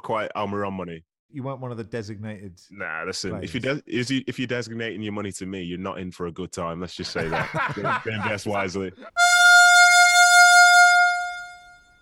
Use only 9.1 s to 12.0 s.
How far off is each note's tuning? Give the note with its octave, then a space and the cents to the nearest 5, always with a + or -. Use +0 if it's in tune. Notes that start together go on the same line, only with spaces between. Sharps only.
F5 +30